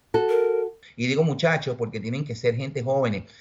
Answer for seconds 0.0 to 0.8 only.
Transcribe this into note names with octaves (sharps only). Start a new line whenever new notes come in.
F#4 A4
A#4